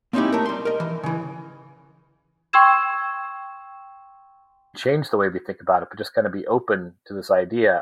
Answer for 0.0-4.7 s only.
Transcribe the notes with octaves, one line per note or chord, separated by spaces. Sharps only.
A#3 C4 C#4 D#4 E4 G4
A3 A#4
G3 C6
A#4 D#5
E3
C#3 E3
G5 C6 C#6 E6 G#6 E7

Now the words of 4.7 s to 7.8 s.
change the way we think about it, but just kind of be open to this idea.